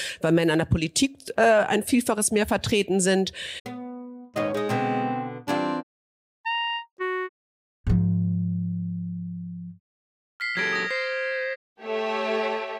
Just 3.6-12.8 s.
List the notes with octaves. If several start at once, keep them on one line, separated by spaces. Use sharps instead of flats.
B3
D#2 G#2 B3 C#4 D#5
G#3 D#4 G#4 D#5
B2 D3 B3 C4
E3 G3 C4 D4 F4
A#5
F#4
G#2 F3
F6 B6 C7
F#3 G4 A4 G#6 A#6 D7
D#6 A#6
C5 C7
A3 G4 C#5 E5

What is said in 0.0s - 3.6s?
weil Männer in der Politik äh, ein Vielfaches mehr vertreten sind.